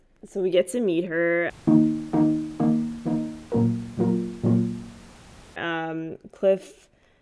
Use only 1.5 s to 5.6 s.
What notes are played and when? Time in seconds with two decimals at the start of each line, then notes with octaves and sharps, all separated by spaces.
1.67 D#3 A#3 D#4
2.13 D#3 A#3 D#4
2.60 D#3 A#3 D#4
3.06 D#3 A#3 D#4
3.52 A#2 F#3 A#3 F4 A#4
3.97 A#2 F#3 A#3 F4 A#4
4.44 A#2 F#3 A#3 F4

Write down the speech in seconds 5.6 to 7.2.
Um, Cliff